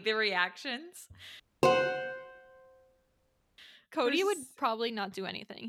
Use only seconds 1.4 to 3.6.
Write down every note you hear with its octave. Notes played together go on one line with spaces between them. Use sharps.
C5 F#5